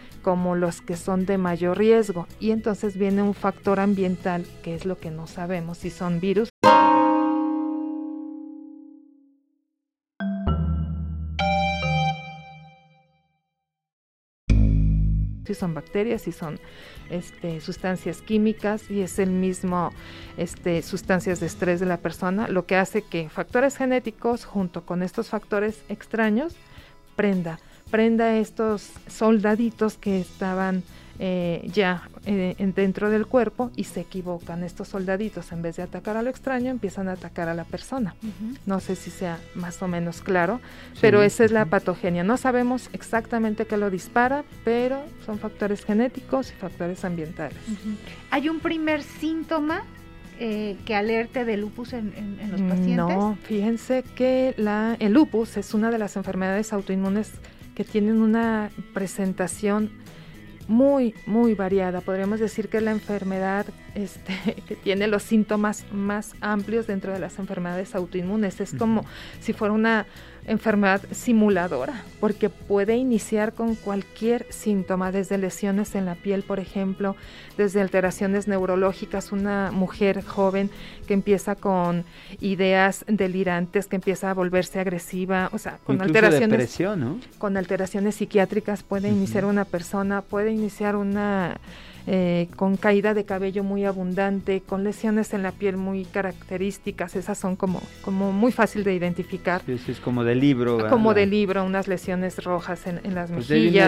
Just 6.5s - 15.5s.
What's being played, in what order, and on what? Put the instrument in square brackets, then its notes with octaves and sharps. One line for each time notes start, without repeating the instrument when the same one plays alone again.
[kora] C#4 D#4 C5
[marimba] G3
[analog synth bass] D#2 [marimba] D#3 E3
[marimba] F3 [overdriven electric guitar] G5
[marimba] D#3
[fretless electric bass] G#1